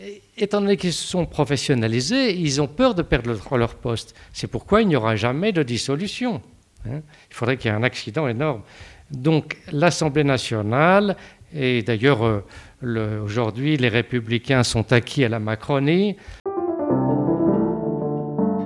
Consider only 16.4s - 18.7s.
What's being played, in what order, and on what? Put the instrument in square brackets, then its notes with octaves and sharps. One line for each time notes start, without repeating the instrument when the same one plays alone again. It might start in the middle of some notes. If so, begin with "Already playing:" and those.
[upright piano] G4
F4
E4
D4
C2 C3 C4
C2 D3 D4
C2 E3 E4
E3 E4
C2 G3
A3
F3
D3
D3
D3
G2 A3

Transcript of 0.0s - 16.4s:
étant donné qu'ils sont professionnalisés, ils ont peur de perdre leur poste. C'est pourquoi il n'y aura jamais de dissolution. Hein. il faudrait qu'il y ait un accident énorme. Donc l'Assemblée nationale, et d'ailleurs euh, aujourd'hui les républicains sont acquis à la Macronie,